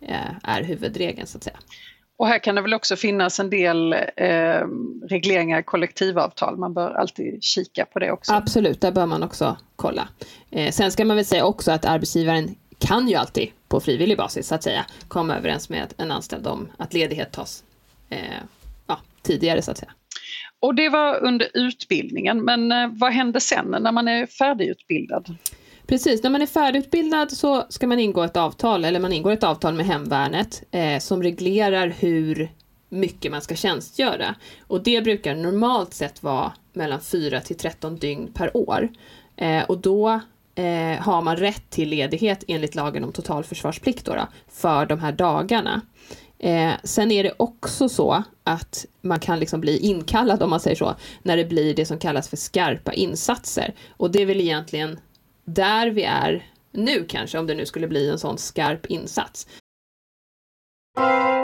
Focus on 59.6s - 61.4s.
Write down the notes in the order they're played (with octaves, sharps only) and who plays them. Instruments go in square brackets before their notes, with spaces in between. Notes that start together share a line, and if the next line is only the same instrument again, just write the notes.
[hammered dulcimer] C4 C6 [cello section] B4 C5 F5